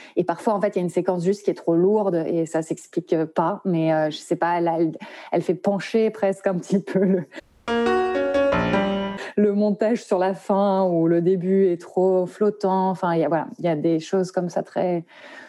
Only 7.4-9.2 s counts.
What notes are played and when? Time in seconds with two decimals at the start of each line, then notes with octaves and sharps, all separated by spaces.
7.68 A#3
7.86 F#4
8.15 C#4
8.34 C#4
8.52 A#1
8.73 G3